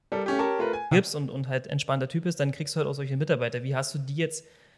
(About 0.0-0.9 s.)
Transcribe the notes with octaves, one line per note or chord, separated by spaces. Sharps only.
G3 A4 A#4
A3 C#4 G4
G4 A#4 C#5 A5
A3 F4 A#4 B4
G#5